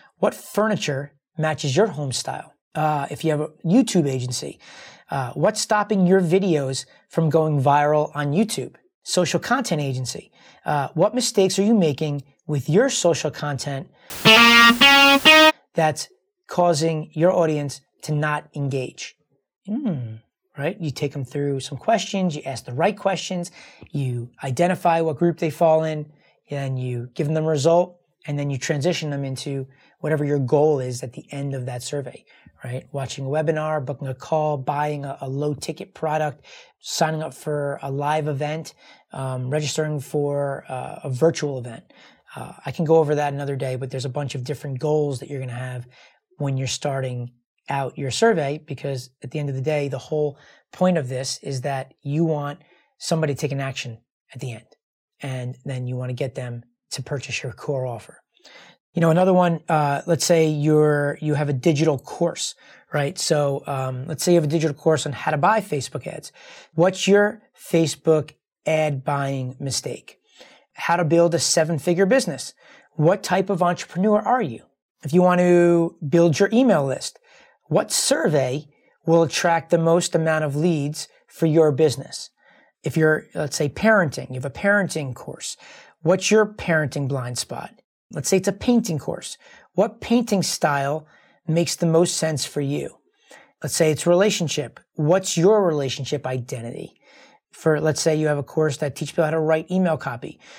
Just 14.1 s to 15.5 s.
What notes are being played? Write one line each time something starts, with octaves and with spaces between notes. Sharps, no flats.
A3
A#3
C#4
D#4